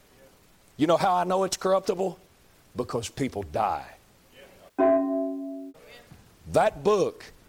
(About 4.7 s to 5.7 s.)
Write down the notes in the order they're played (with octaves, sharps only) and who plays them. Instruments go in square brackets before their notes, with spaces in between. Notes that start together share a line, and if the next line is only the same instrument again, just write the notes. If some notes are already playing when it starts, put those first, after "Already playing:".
[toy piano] C#4 F#4 E5